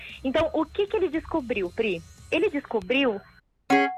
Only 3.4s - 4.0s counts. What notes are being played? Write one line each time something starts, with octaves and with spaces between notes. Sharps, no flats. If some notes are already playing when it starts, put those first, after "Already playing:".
C#4 G#4 F#5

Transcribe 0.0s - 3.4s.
Então, o que, que ele descobriu, Pri? Ele descobriu